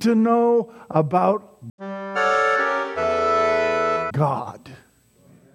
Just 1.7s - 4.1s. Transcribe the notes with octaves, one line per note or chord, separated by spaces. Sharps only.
G3
A4 C#5 D5 F#5 F6
C#4 G4 A#4
E2 A4 B4 E5